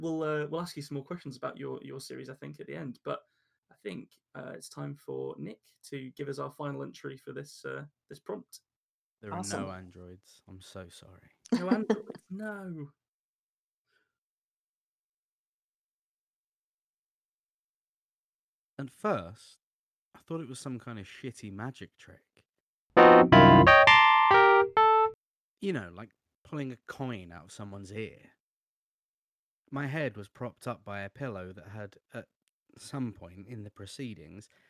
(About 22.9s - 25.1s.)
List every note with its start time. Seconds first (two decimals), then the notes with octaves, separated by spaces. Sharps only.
22.97 F3 B3 C4 D#4 F#4
23.32 C2 F#2 D#3 E4 F4 B5
23.67 C#5 D#5 G5
23.87 A5 A#5 C6 D6
24.31 G4 A#4
24.77 A4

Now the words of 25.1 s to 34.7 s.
You know, like pulling a coin out of someone's ear. My head was propped up by a pillow that had, at some point in the proceedings,